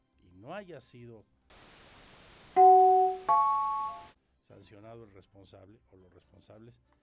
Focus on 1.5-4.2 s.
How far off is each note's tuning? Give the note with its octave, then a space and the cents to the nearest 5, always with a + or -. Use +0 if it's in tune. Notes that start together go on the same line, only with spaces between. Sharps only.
F#4 +40 F#5 +0
F5 -20 A5 -30 C#6 +0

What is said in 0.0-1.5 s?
y no haya sido